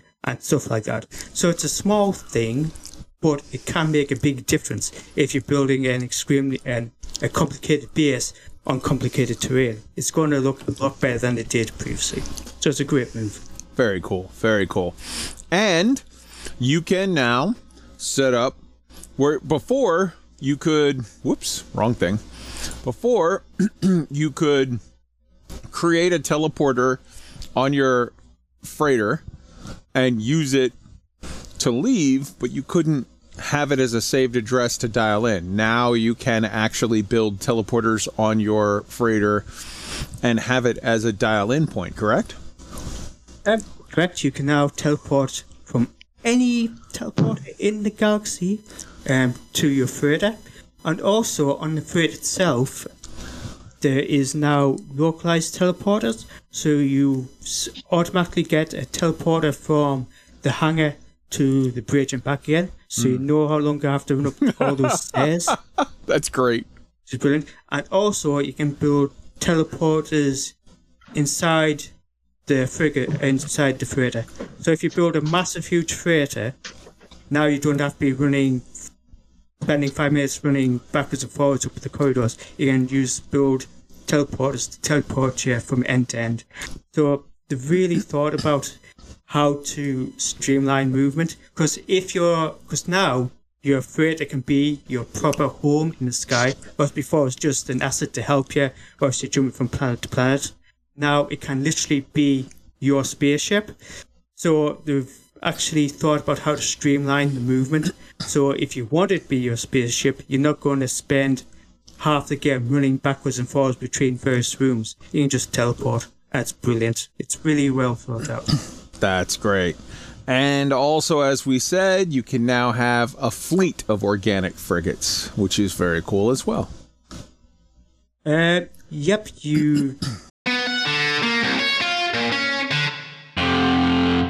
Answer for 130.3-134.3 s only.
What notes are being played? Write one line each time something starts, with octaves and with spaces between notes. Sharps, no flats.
B3
F#5
D3
A#3
C2
C#5
F4
A#2
C#4
D3
F2 C3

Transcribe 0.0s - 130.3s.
and stuff like that. So it's a small thing, but it can make a big difference if you're building an extremely and a complicated base on complicated terrain. It's going to look a lot better than it did previously. So it's a great move. Very cool. Very cool. And you can now set up where before you could whoops, wrong thing. Before you could create a teleporter on your freighter and use it to leave, but you couldn't have it as a saved address to dial in. Now you can actually build teleporters on your freighter and have it as a dial in point, correct? Um, correct, you can now teleport from any teleporter in the galaxy um, to your freighter. And also on the freighter itself, there is now localized teleporters, so you automatically get a teleporter from the hangar to the bridge and back again, so you hmm. no longer have to run up all those stairs. That's great. which is brilliant. And also, you can build teleporters inside the frigate, inside the freighter. So if you build a massive, huge freighter, now you don't have to be running, spending five minutes running backwards and forwards up the corridors. You can use build teleporters to teleport you from end to end. So they really thought about how to streamline movement. Because if you're because now your freighter can be your proper home in the sky whereas before it was just an asset to help you whilst you're jumping from planet to planet now it can literally be your spaceship. So they've actually thought about how to streamline the movement. So if you want it to be your spaceship you're not going to spend half the game running backwards and forwards between various rooms. You can just teleport. That's brilliant. It's really well thought out That's great. And also, as we said, you can now have a fleet of organic frigates, which is very cool as well. Uh, yep, you